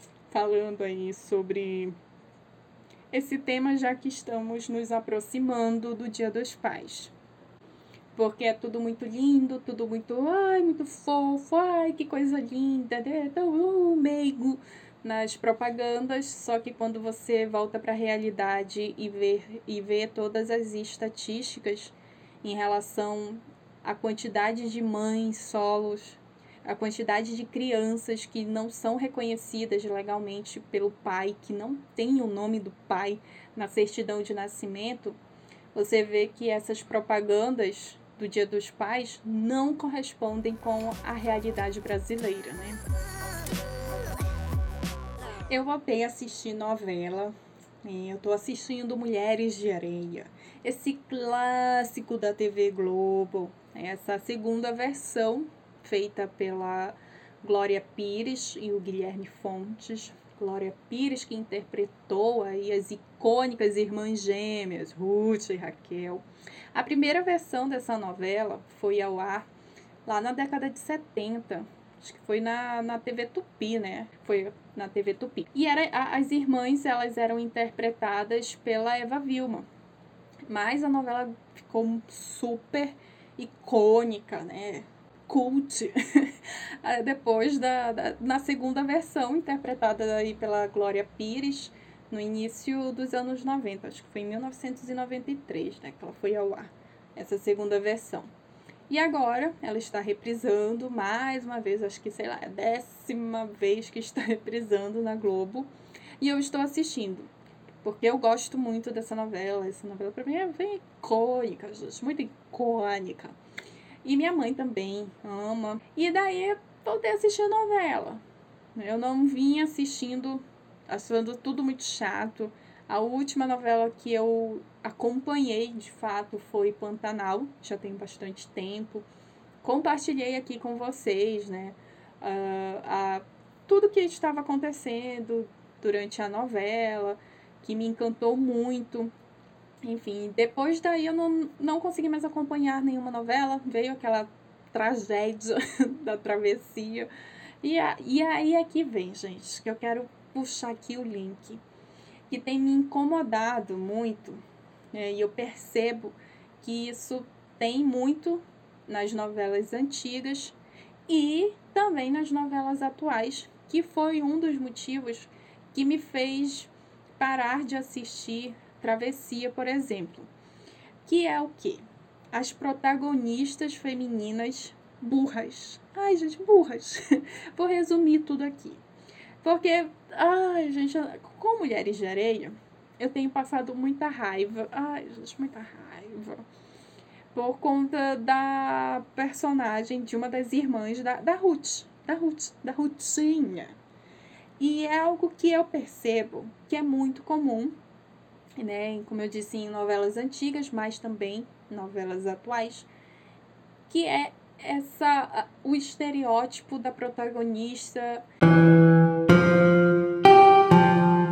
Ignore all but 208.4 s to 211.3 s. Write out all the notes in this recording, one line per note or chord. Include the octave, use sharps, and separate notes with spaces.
E3
F3
G4
F3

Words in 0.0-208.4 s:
falando aí sobre esse tema, já que estamos nos aproximando do Dia dos Pais. Porque é tudo muito lindo, tudo muito, ai, muito fofo, ai, que coisa linda, né? tão uh, meigo nas propagandas, só que quando você volta para a realidade e vê, e vê todas as estatísticas em relação à quantidade de mães solos a quantidade de crianças que não são reconhecidas legalmente pelo pai, que não tem o nome do pai na certidão de nascimento, você vê que essas propagandas do Dia dos Pais não correspondem com a realidade brasileira, né? Eu voltei a assistir novela. Eu tô assistindo Mulheres de Areia, esse clássico da TV Globo, essa segunda versão feita pela Glória Pires e o Guilherme Fontes. Glória Pires que interpretou aí as icônicas irmãs gêmeas, Ruth e Raquel. A primeira versão dessa novela foi ao ar lá na década de 70, acho que foi na, na TV Tupi, né? Foi na TV Tupi. E era, as irmãs, elas eram interpretadas pela Eva Vilma. Mas a novela ficou super icônica, né? Cult depois da, da, na segunda versão interpretada aí pela Glória Pires no início dos anos 90, acho que foi em 1993, né, que ela foi ao ar, essa segunda versão. E agora ela está reprisando mais uma vez, acho que sei lá, é a décima vez que está reprisando na Globo, e eu estou assistindo. Porque eu gosto muito dessa novela. Essa novela para mim é bem icônica, gente, muito icônica. E minha mãe também ama. E daí voltei a assistir a novela. Eu não vinha assistindo, achando tudo muito chato. A última novela que eu acompanhei, de fato, foi Pantanal, já tem bastante tempo. Compartilhei aqui com vocês, né, uh, tudo que estava acontecendo durante a novela, que me encantou muito. Enfim, depois daí eu não, não consegui mais acompanhar nenhuma novela, veio aquela tragédia da travessia. E, a, e aí é que vem, gente, que eu quero puxar aqui o link que tem me incomodado muito, né, e eu percebo que isso tem muito nas novelas antigas e também nas novelas atuais, que foi um dos motivos que me fez parar de assistir Travessia, por exemplo. Que é o quê? As protagonistas femininas burras. Ai, gente, burras. Vou resumir tudo aqui. Porque, ai, gente, com Mulheres de Areia, eu tenho passado muita raiva. Ai, gente, muita raiva. Por conta da personagem de uma das irmãs da, da Ruth. Da Ruth, da Rutinha. E é algo que eu percebo que é muito comum, né? Como eu disse, em novelas antigas, mas também novelas atuais, que é essa o estereótipo da protagonista